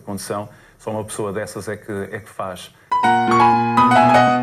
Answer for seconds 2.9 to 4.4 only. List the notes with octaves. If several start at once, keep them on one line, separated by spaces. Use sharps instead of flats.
B5
A#2 F#5 A#5
A#2 C#6
G#5 B5
A#2
B2 B5 D#6
F#5
E5 G#5
B2
G#5
D#5 F#5
B2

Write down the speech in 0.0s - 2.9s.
condução, só uma pessoa dessas é que, é que faz.